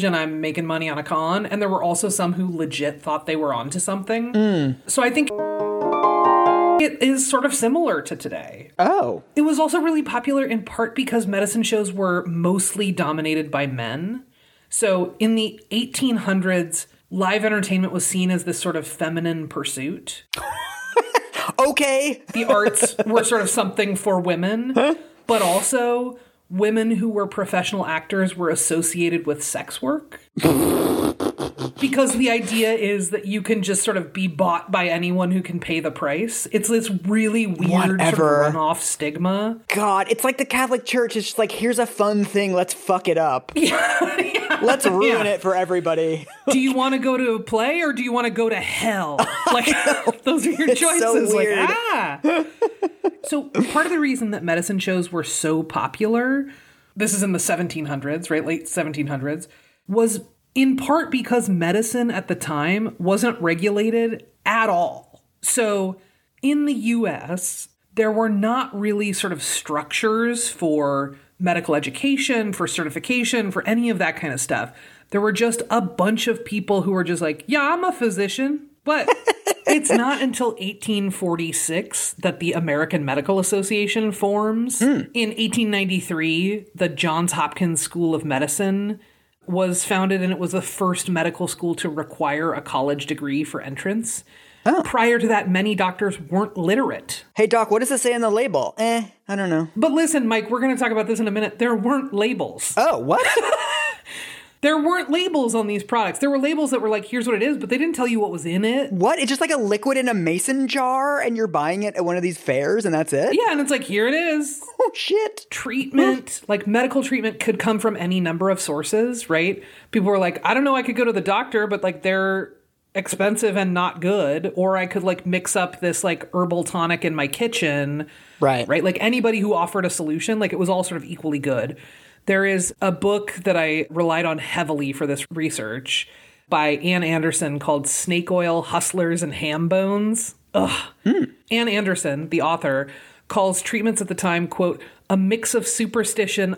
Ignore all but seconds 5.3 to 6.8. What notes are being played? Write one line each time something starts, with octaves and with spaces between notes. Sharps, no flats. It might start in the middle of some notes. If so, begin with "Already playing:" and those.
Already playing: G#3
D#4
G#3
D4 F4
D6
G#3 G#5 C6
D4 F4 G5 A#5
G#3 F5 G#5